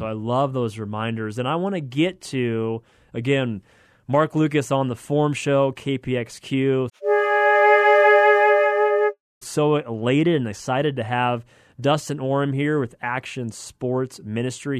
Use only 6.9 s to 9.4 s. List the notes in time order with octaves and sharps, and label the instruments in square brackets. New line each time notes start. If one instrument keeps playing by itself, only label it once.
[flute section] G#4 D5